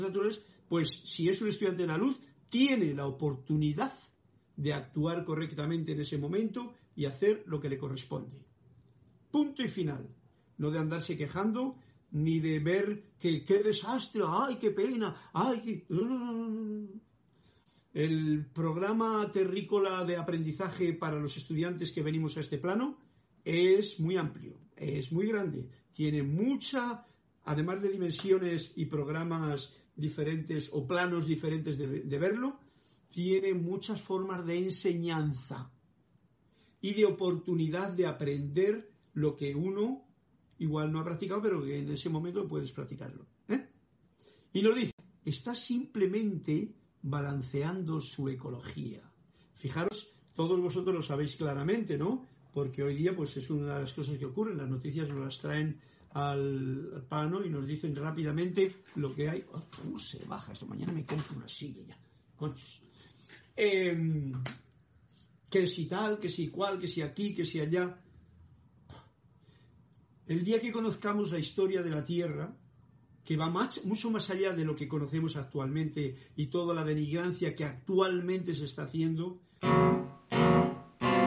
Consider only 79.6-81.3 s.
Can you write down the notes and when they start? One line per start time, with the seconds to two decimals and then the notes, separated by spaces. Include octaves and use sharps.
79.63 E2 C#3 F#3 A#3
80.32 E2 C#3 F#3 A#3
81.02 B2 G3 C4 F4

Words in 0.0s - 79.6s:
naturales, pues si es un estudiante de la luz, tiene la oportunidad de actuar correctamente en ese momento y hacer lo que le corresponde. Punto y final. No de andarse quejando ni de ver que qué desastre, ay, qué pena, ay, qué... El programa terrícola de aprendizaje para los estudiantes que venimos a este plano es muy amplio, es muy grande, tiene mucha, además de dimensiones y programas diferentes o planos diferentes de, verlo, tiene muchas formas de enseñanza y de oportunidad de aprender lo que uno igual no ha practicado, pero que en ese momento puedes practicarlo. ¿eh? Y nos dice, está simplemente balanceando su ecología. Fijaros, todos vosotros lo sabéis claramente, ¿no? Porque hoy día pues es una de las cosas que ocurren, las noticias nos las traen al, pano y nos dicen rápidamente lo que hay. Oh, ¿Cómo se baja esto? Mañana me compro una silla ya. Conchos. Em, que si tal, que si cual, que si aquí, que si allá. El día que conozcamos la historia de la Tierra, que va mucho más allá de lo que conocemos actualmente y toda la denigrancia que actualmente se está haciendo,